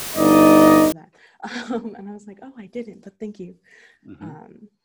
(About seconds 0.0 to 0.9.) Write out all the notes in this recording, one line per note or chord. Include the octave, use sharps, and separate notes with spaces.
G1 D#4 D5 D#5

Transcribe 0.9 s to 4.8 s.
that. Um, and I was like, oh, I didn't, but thank you. Mm-hmm. Um,